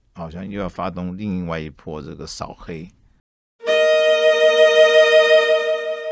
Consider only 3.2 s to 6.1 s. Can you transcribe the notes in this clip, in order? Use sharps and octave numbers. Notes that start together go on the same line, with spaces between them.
A#4 D#5